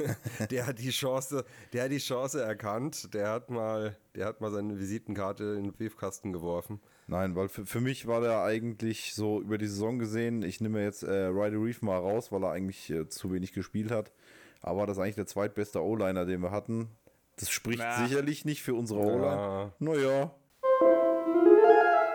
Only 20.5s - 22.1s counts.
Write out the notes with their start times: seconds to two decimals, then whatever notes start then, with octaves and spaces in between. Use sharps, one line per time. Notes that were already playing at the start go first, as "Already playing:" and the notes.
20.63 C5
20.81 E4
21.26 E4
21.34 F4
21.46 G#4
21.58 A4
21.64 F5
21.70 G#5
21.81 F5
21.93 E5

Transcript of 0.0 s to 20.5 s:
der hat die Chance, der hat die Chance erkannt. Der hat mal, der hat mal seine Visitenkarte in den Briefkasten geworfen. Nein, weil für, für mich war der eigentlich so über die Saison gesehen, ich nehme jetzt äh, Ryder Reef mal raus, weil er eigentlich äh, zu wenig gespielt hat. Aber das ist eigentlich der zweitbeste O-Liner, den wir hatten. Das spricht Na. sicherlich nicht für unsere O-Line. Naja,